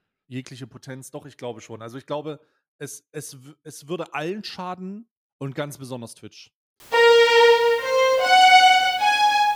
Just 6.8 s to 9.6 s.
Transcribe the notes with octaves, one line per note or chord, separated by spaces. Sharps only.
A#4
C5
F#5
G#5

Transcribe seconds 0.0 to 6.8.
jegliche Potenz, doch, ich glaube schon. Also ich glaube, es, es, es würde allen schaden und ganz besonders Twitch.